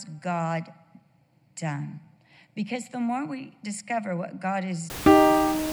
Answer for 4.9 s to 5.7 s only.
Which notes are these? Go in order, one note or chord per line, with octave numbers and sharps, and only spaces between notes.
D#4 G4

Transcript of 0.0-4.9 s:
God done? Because the more we discover what God has